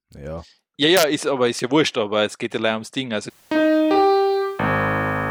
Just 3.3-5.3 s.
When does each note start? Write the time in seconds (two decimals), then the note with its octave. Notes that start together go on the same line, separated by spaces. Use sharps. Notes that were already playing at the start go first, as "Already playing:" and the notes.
3.51 D#4
3.91 G4
4.59 G#1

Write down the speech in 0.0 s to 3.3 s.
ja. Ja, ja, ist aber ist ja wurscht, aber es geht ja leider ums Ding, also